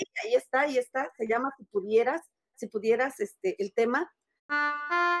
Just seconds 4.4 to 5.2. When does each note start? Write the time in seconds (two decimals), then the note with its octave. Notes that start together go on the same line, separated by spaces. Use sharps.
4.51 D4
4.91 F4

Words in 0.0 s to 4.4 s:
ahí está, ahí está, se llama Si pudieras, si pudieras, este, el tema.